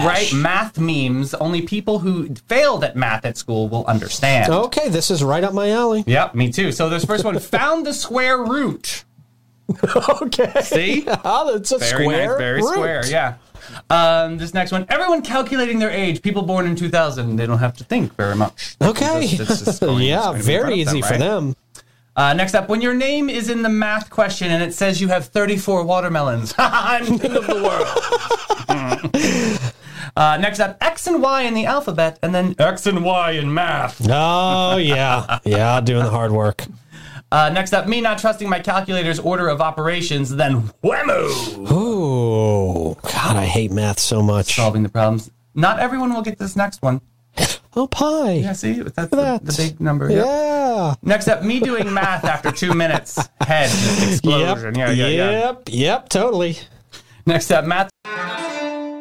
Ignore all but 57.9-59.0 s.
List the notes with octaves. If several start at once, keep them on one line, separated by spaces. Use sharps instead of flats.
G#3
F3
A3
E4
D4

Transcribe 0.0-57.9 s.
right? Math memes only people who failed at math at school will understand. Okay, this is right up my alley. Yep, me too. So this first one found the square root. Okay. See? Oh, it's a Very square. nice, very root. square, yeah. Um, this next one, everyone calculating their age. People born in 2000, they don't have to think very much. Okay. It's just- it's just going- yeah, going to be in very front of easy for them. Uh, next up, when your name is in the math question and it says you have 34 watermelons, I'm king of the world. uh, next up, X and Y in the alphabet, and then X and Y in math. Oh, yeah. Yeah, doing the hard work. Uh, next up, me not trusting my calculator's order of operations, then whammo! Oh, God, I hate math so much. Solving the problems. Not everyone will get this next one. Oh, pie. Yeah, see? That's the, the big number. Yep. Yeah. Next up, me doing math after two minutes. Head explosion. Yep. Yeah, yeah, yeah. Yep. Yep. Totally. Next up, math